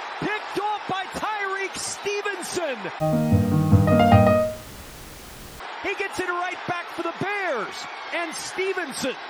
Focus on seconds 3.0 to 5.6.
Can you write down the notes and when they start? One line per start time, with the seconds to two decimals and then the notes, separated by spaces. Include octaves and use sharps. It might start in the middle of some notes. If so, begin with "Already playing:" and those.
Already playing: D#3 D#5 G5
3.13 A#3
3.32 G2
3.52 D#3
3.72 G2
3.87 A#3 D#5
3.99 F5
4.11 G2 D#5 G5
4.26 D#5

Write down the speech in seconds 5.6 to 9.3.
He gets it right back for the Bears. And Stevenson